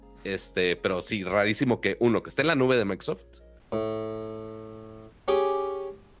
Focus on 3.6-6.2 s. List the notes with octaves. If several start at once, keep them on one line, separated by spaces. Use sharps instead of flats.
A2
C#4 G4 G#4 D6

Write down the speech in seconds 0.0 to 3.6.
Este, pero sí, rarísimo que uno, que esté en la nube de Microsoft.